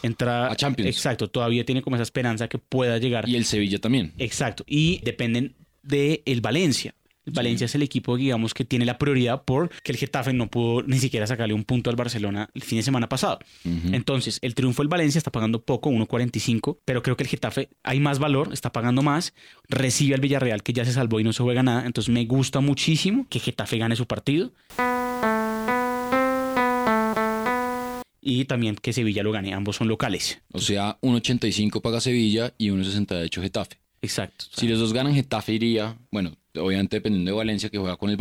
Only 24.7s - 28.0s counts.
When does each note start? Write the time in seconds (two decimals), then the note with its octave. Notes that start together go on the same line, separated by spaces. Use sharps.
24.79 B3
25.23 A3
25.68 B3
26.12 C4
26.57 B3
26.87 A3
27.16 A3
27.46 B3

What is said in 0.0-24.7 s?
Entrada a Champions. Exacto, todavía tiene como esa esperanza que pueda llegar. Y el Sevilla también. Exacto. Y dependen de el Valencia. Valencia es el equipo, digamos, que tiene la prioridad porque el Getafe no pudo ni siquiera sacarle un punto al Barcelona el fin de semana pasado. Entonces, el triunfo del Valencia está pagando poco, 1.45, pero creo que el Getafe hay más valor, está pagando más, recibe al Villarreal que ya se salvó y no se juega nada. Entonces, me gusta muchísimo que Getafe gane su partido